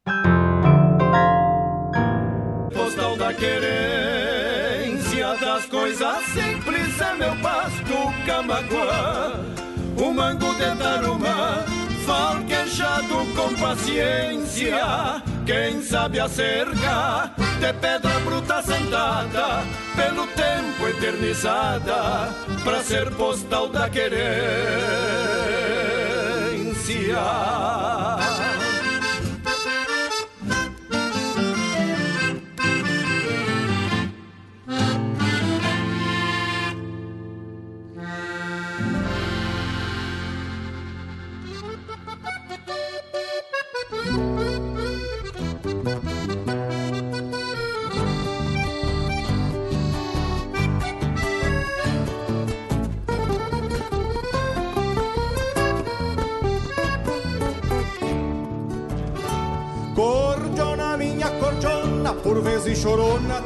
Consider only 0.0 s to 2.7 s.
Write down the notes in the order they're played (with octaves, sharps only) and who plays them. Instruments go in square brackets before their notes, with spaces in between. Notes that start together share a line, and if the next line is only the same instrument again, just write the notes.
[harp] G3 G#5 E6 G6
C2 F2
F1 D3 E5 D7
G4 C5 C6
F5 A#5 G#6 B6
A1 A#3 G#6